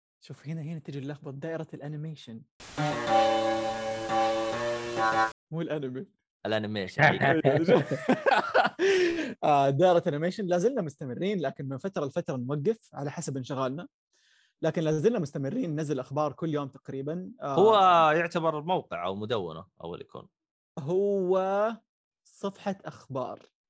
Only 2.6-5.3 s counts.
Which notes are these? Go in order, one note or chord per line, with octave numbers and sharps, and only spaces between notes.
D3
A#2
A2
A2
A#2
A2
A2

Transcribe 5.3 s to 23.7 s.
مو الأنمي. الأنيميشن. أي. آه، دائرة ال animation لا زلنا مستمرين لكن من فترة لفترة نوقف على حسب انشغالنا. لكن لا زلنا مستمرين ننزل أخبار كل يوم تقريبا آه، هو يعتبر موقع أو مدونة اول يكون. هو صفحة أخبار.